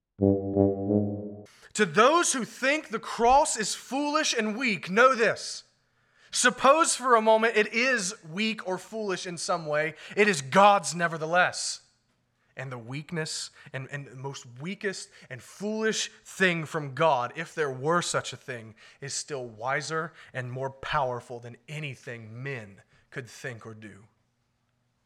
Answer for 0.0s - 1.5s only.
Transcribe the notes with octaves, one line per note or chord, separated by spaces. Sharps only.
G2
G2
G#2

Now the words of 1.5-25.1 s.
to those who think the cross is foolish and weak, know this. Suppose for a moment it is weak or foolish in some way, it is God's nevertheless and the weakness and, and the most weakest and foolish thing from God, if there were such a thing, is still wiser and more powerful than anything men could think or do.